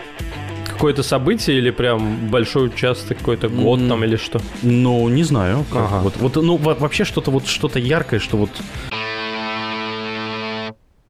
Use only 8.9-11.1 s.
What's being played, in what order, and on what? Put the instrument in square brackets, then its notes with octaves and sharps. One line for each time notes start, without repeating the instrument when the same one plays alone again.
[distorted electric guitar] A2 A3